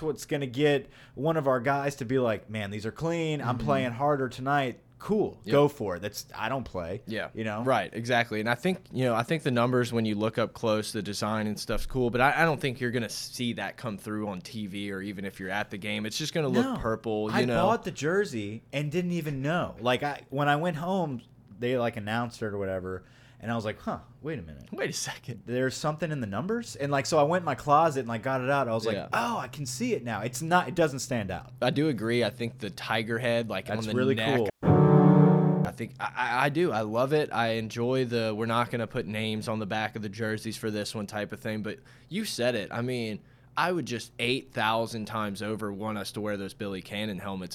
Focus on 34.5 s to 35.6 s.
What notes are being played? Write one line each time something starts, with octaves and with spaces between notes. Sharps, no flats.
D3 D#3 F#3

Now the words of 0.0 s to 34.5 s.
what's going to get one of our guys to be like, man, these are clean. I'm playing harder tonight. Cool, go for it. That's I don't play. Yeah. you know. Right, exactly. And I think, you know, I think the numbers when you look up close, the design and stuff's cool, but I, I don't think you're going to see that come through on TV or even if you're at the game. It's just going to look No. purple, you I know. bought the jersey and didn't even know. Like I when I went home, they like announced it or whatever, and I was like, huh, wait a minute. Wait a second. there's something in the numbers and like so i went in my closet and like got it out i was like Yeah. oh i can see it now it's not it doesn't stand out I do agree. I think the tiger head, like That's on the really neck, cool.